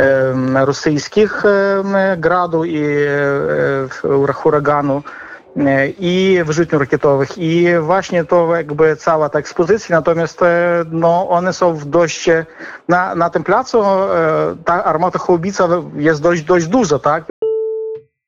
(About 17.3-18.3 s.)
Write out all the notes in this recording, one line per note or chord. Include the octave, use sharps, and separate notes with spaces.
A4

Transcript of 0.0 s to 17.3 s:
rosyjskich Gradu i huraganu i wyrzutniów rakietowych. I właśnie to jakby cała ta ekspozycja, natomiast no, one są w dość, na, na tym placu ta armata Hołbica jest dość, dość duża, tak?